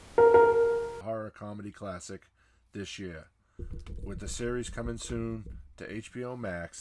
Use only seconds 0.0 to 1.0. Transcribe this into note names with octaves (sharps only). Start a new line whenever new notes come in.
A#4
A#4